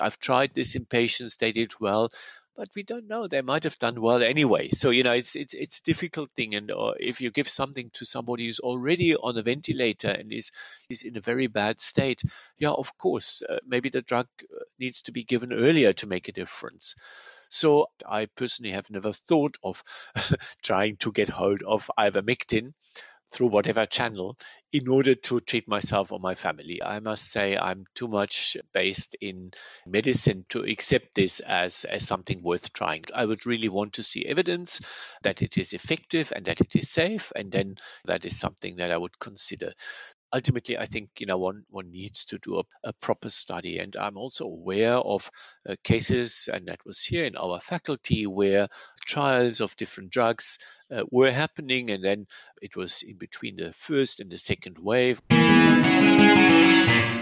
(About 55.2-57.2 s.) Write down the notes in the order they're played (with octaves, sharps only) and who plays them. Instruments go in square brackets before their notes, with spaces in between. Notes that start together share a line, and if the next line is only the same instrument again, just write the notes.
[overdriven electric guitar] E3 [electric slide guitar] A#3
[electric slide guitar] G#3 B3
B3 D#4
[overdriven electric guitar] F#3 [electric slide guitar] C#4 E4
[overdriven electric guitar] G#3
G#3
F#3
E3
F#3
A#2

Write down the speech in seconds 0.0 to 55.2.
I've tried this in patients. They did well but we don't know. They might have done well anyway. So you know, it's it's it's a difficult thing. And or uh, if you give something to somebody who's already on a ventilator and is is in a very bad state, yeah, of course, uh, maybe the drug uh, needs to be given earlier to make a difference. So I personally have never thought of trying to get hold of ivermectin through whatever channel in order to treat myself or my family. I must say I'm too much based in medicine to accept this as, as something worth trying. I would really want to see evidence that it is effective and that it is safe, and then that is something that I would consider ultimately, I think you know one one needs to do a, a proper study, and I'm also aware of uh, cases, and that was here in our faculty where trials of different drugs uh, were happening, and then it was in between the first and the second wave.